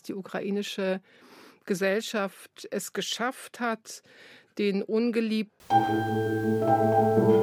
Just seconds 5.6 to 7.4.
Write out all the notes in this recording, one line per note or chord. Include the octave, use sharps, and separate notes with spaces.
A2 G5
A2
A3
A2
A3
A2 E5
G5
A3
G5
A3
G3 A4